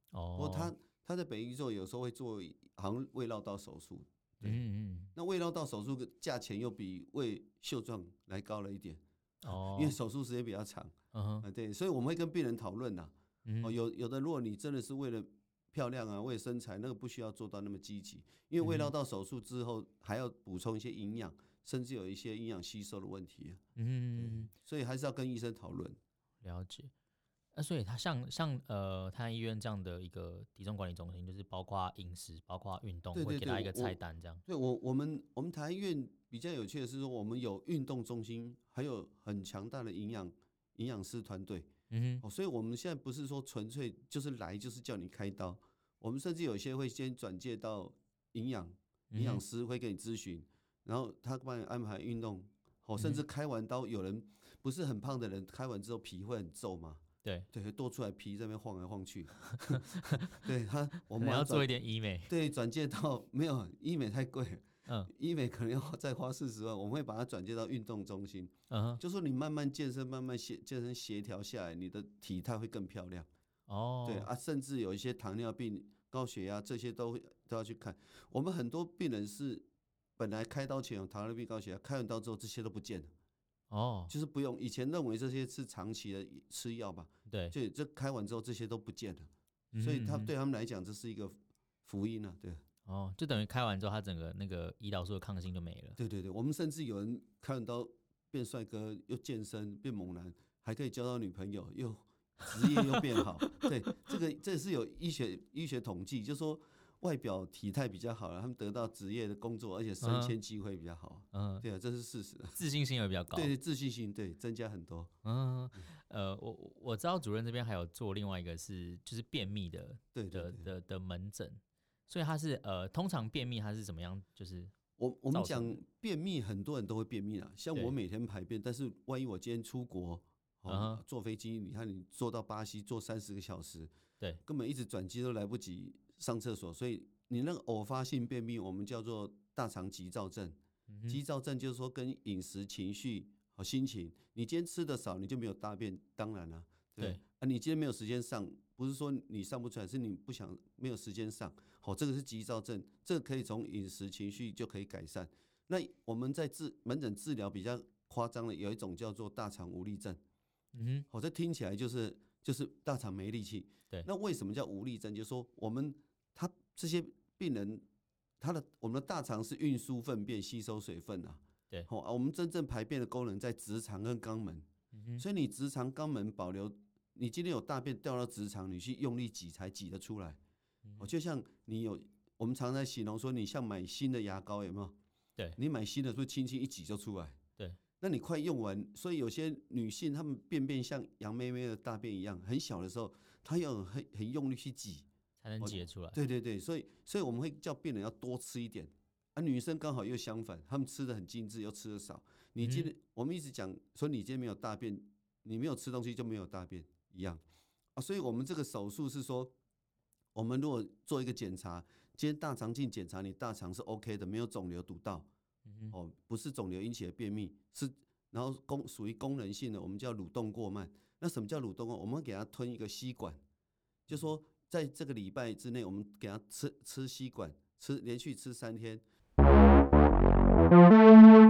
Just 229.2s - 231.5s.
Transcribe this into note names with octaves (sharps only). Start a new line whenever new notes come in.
C#2
D2
F#1
E2
F3
A3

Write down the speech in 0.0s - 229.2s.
哦，不过他他在北医做，有时候会做好像胃绕道手术。嗯嗯，那胃绕道手术的价钱又比胃袖状来高了一点哦， 因为手术时间比较长。嗯哼，对，所以我们会跟病人讨论呐。哦，有有的，如果你真的是为了漂亮啊，为了身材，那个不需要做到那么积极，因为胃绕道手术之后还要补充一些营养，甚至有一些营养吸收的问题。嗯，所以还是要跟医生讨论。了解。那、啊、所以他像像呃，泰安医院这样的一个体重管理中心，就是包括饮食、包括运动，对对对，会给他一个菜单这样。对我我们我们台安医院比较有趣的是说，我们有运动中心，还有很强大的营养营养师团队。嗯哼，哦，所以我们现在不是说纯粹就是来就是叫你开刀，我们甚至有些会先转介到营养营养师会给你咨询，然后他帮你安排运动，哦，甚至开完刀，有人不是很胖的人，开完之后皮会很皱嘛。对对，多出来皮在那边晃来晃去。对他， 我们要做一点医美。对，转介到没有医美太贵，嗯，医美可能要再花四十万。我们会把它转介到运动中心，嗯，就说你慢慢健身，慢慢协健身协调下来，你的体态会更漂亮。哦，对啊，甚至有一些糖尿病、高血压这些都都要去看。我们很多病人是本来开刀前有糖尿病、高血压，开完刀之后这些都不见了。哦，就是不用，以前认为这些是长期的吃药吧？对，就这开完之后这些都不见了，嗯、所以他对他们来讲这是一个福音啊，对。哦，就等于开完之后他整个那个胰岛素的抗性就没了。对对对，我们甚至有人开完刀变帅哥，又健身变猛男，还可以交到女朋友，又职业又变好。对，这个这是有医学医学统计，就是说。外表体态比较好了，他们得到职业的工作，而且升迁机会比较好。嗯，对啊，这是事实。自信心也比较高。对，自信心对增加很多。嗯，呃，我我知道主任这边还有做另外一个是就是便秘的，对，的的的门诊，所以他是呃，通常便秘他是怎么样？就是我我们讲便秘，很多人都会便秘啊。像我每天排便，但是万一我今天出国，哦，坐飞机，你看你坐到巴西坐三十个小时，对，根本一直转机都来不及。上厕所，所以你那个偶发性便秘，我们叫做大肠急躁症。急躁症就是说跟饮食、情绪和心情，你今天吃的少，你就没有大便，当然了、啊，对，对啊，你今天没有时间上，不是说你上不出来，是你不想没有时间上。好，这个是急躁症，这个可以从饮食、情绪就可以改善。那我们在治门诊治疗比较夸张的，有一种叫做大肠无力症。嗯哼，好，这听起来就是。就是大肠没力气，对。那为什么叫无力症？就是说我们他这些病人，他的我们的大肠是运输粪便、吸收水分啊，对。好，我们真正排便的功能在直肠跟肛门，嗯哼。所以你直肠、肛门保留，你今天有大便掉到直肠，你去用力挤才挤得出来。哦，就像你有，我们常常在形容说，你像买新的牙膏有没有？对。你买新的，是不是轻轻一挤就出来？对。那你快用完，所以有些女性她们便便像杨妹妹的大便一样，很小的时候，她要很很用力去挤，才能挤出来。对对对，所以所以我们会叫病人要多吃一点，啊，女生刚好又相反，她们吃的很精致，又吃的少。你今天、嗯、我们一直讲说，你今天没有大便，你没有吃东西就没有大便一样啊。所以我们这个手术是说，我们如果做一个检查，今天大肠镜检查你大肠是 OK 的，没有肿瘤堵到。哦，不是肿瘤引起的便秘，是然后功属于功能性的，我们叫蠕动过慢。那什么叫蠕动过慢？我们给他吞一个吸管，就说在这个礼拜之内，我们给他吃吃吸管，吃连续吃三天。